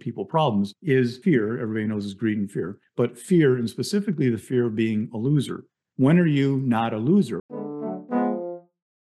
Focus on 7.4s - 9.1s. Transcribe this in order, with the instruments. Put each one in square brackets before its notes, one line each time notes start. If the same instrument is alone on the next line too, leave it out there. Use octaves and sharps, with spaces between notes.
[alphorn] D3 [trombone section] G#3 B3
[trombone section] F#3 A3
[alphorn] F3 [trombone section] G#3 B3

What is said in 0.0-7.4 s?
people problems, is fear. Everybody knows is greed and fear, but fear, and specifically the fear of being a loser. When are you not a loser?